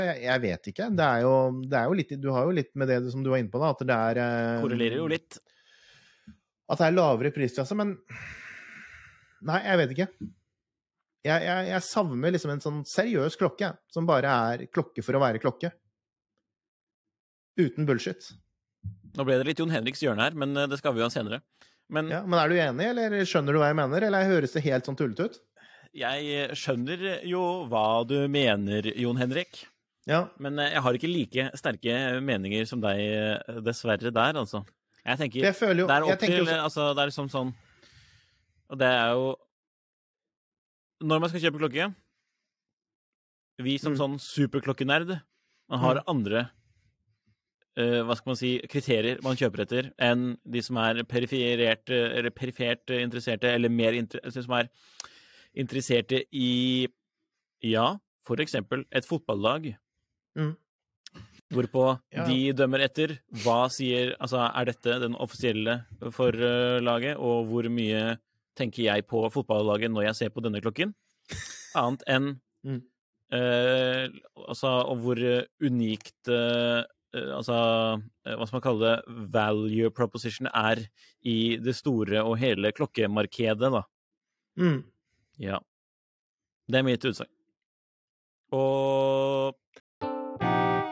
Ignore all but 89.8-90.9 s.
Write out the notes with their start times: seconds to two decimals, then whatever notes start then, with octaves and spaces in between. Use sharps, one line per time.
90.01 C4 D4 A4
90.41 A#1 C3 F3 D#4 G4 F#5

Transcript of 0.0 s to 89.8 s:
Jeg, jeg vet ikke. Det er, jo, det er, jo, litt Du har jo litt med det som du var inne på, da, at det er eh, Korrelerer jo litt at det er lavere prisklasse, men Nei, jeg vet ikke. Jeg, jeg, jeg, savner liksom en sånn seriøs klokke, som bare er klokke for å være klokke. Uten bullshit. Nå ble det litt Jon Henriks hjørne her, men eh, det skal vi jo ha senere. Men, ja, men er du enig, eller skjønner du hva jeg mener, eller høres det helt sånn tullete ut? Jeg skjønner jo hva du mener, Jon Henrik. Ja. Men eh, jeg har ikke like sterke meninger som deg, eh, dessverre, der, altså. Jeg tenker jeg jo, Det er opp til også... Altså, det er liksom sånn Og det er jo Når man skal kjøpe klokke Vi som mm. sånn superklokkenerd Man har mm. andre uh, Hva skal man si kriterier man kjøper etter, enn de som er periferert Eller perifert interesserte, eller mer inter altså, som er interesserte i Ja, for eksempel et fotballag. Mm. Hvorpå ja. de dømmer etter hva sier Altså, er dette den offisielle for laget, og hvor mye tenker jeg på fotballaget når jeg ser på denne klokken? Annet enn mm. eh, Altså, og hvor unikt eh, Altså, eh, hva skal man kalle det, value proposition er i det store og hele klokkemarkedet, da. Mm. Ja. Det er mitt utsagn. Og